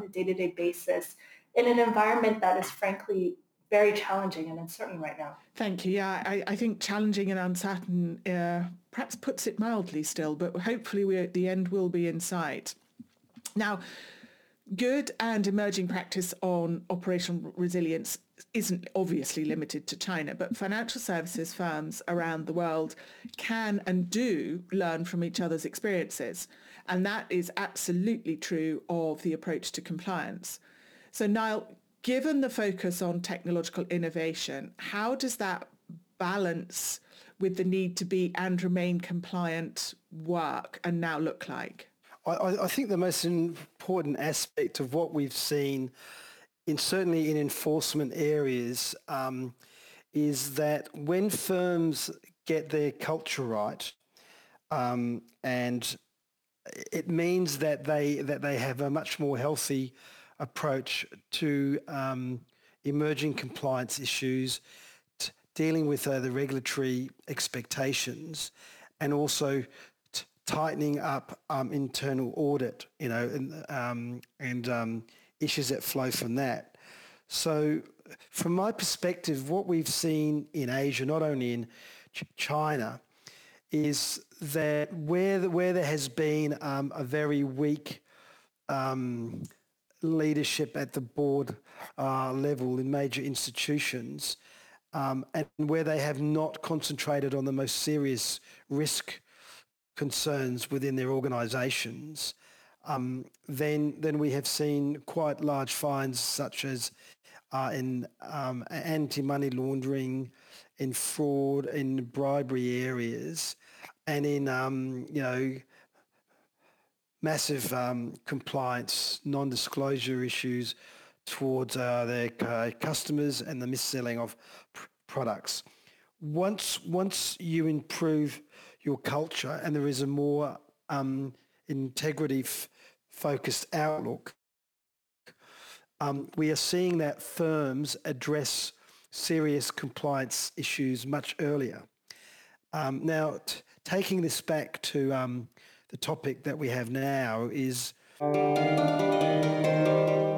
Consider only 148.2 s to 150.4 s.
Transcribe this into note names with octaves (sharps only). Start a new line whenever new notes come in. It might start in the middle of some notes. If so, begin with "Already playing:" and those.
Already playing: D3 G4
G3
D#3 F5
D4
F5
G3
D#5
D#3 D5
D#3 A#4
D#3 C5
G3
G3